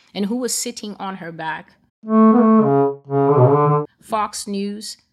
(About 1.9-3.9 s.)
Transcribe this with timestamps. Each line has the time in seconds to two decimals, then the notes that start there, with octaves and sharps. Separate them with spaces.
2.06 A3
2.33 B3
2.40 A3
2.62 C#3
3.07 C#3
3.30 D3
3.37 B2
3.44 C#3
3.51 D3
3.67 D3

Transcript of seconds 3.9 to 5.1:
Fox News,